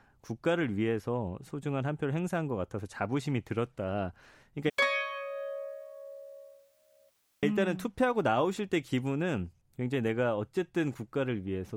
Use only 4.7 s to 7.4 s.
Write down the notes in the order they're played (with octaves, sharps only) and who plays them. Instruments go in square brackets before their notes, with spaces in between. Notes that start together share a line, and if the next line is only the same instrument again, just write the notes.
[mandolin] C#5 D#5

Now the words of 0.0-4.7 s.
국가를 위해서 소중한 한 표를 행사한 것 같아서 자부심이 들었다. 그러니까